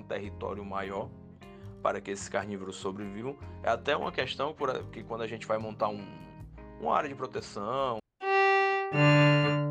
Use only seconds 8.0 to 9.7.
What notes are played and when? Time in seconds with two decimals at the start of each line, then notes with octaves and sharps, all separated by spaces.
8.24 G4
8.96 D3 F6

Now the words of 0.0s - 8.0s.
um território maior para que esses carnívoros sobrevivam. É até uma questão que quando a gente vai montar um, uma área de proteção,